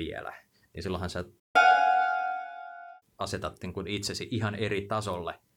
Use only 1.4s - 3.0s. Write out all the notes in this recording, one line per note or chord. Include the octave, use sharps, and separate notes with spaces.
F5 F#5 G#5